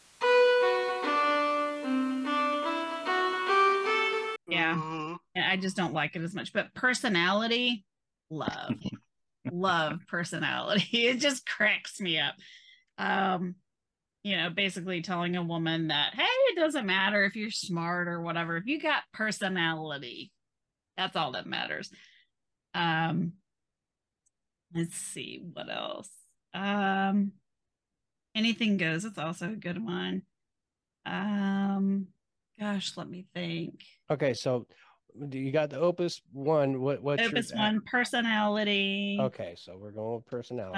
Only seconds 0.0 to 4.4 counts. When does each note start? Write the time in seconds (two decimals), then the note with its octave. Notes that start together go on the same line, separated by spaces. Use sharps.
0.21 B4
0.61 F#4
1.02 D4
1.83 C4
2.24 D4
2.64 E4
3.05 F#4
3.46 G4
3.85 A4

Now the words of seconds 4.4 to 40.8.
Yeah. Mhm. And I just don't like it as much. But personality, love. love personality. It just cracks me up. Um, you know, basically telling a woman that, hey, it doesn't matter if you're smart or whatever. If you got personality, that's all that matters. Um, let's see what else. Um, anything goes. It's also a good one. Um, gosh, let me think. Okay, so you got the Opus one? What what's Opus your one, personality. Okay, so we're going with personality.